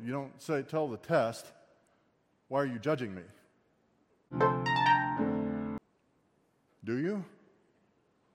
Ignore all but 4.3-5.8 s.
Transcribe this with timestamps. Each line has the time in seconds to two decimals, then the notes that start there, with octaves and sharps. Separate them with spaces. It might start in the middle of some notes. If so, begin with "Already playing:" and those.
Already playing: D2 C3 F3
4.40 A4 C5
4.66 A#5
4.76 A5
4.86 G5 A#5
5.16 F2 D3 A3 D4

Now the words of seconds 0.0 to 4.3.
You don't say, tell the test, why are you judging me?